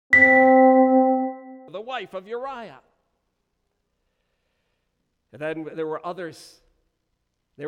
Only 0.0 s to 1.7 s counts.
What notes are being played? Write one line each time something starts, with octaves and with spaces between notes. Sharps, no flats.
C4 B6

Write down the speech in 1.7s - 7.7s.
the wife of Uriah. And then there were others. There